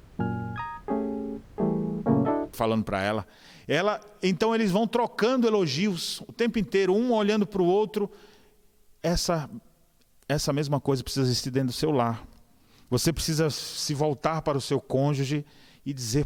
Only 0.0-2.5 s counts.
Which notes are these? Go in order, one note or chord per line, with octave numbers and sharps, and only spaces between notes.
F#2 A#2 G#5 F6
A#5 D#6 G#6
A3 C#4 G4 G#4
E3 G3 A3 G4 G#4
F#2 A#2 C#3 A3 A#3 C#4
D4 E4 F#4 A4 D#5 E5